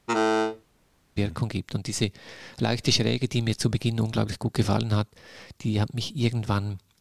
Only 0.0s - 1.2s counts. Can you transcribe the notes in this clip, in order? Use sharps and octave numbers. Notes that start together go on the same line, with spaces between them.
A#2
A2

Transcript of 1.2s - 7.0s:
Wirkung gibt. Und diese leichte Schräge, die mir zu Beginn unglaublich gut gefallen hat, die hat mich irgendwann